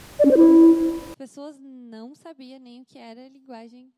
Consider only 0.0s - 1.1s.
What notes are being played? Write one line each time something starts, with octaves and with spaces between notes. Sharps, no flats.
D5
C#4
C5
E4